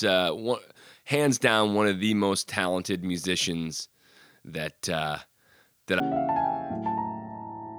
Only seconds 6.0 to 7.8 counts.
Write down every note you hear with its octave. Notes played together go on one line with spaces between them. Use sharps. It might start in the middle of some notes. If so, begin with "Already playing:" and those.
Already playing: C#3 E3 G3 A#3 C#4 F#5
E5
F5
A5
G#5
G5
A2 F#3 A3
A5
A#5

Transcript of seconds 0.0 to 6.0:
uh, one, hands down one of the most talented musicians that uh, that